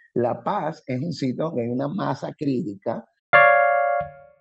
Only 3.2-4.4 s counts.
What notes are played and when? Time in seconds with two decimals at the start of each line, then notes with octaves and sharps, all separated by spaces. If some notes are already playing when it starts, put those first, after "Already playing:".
3.33 C#5 D5 F5